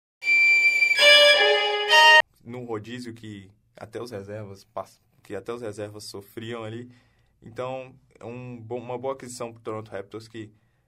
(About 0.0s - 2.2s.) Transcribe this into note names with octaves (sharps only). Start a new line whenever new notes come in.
D7
D5 G#6
G#4
D#5 A#5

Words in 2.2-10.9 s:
num rodízio que até os reservas que até os reservas sofriam ali. Então, é um uma boa aquisição para o Toronto Raptors que